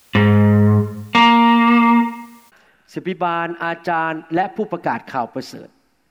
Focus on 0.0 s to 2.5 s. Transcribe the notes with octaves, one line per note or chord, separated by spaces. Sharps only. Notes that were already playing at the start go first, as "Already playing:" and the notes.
G#2
A#3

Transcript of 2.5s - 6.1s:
ศิบิบาลอาจารย์ และผู้ประกาศข่าวประเสริฐ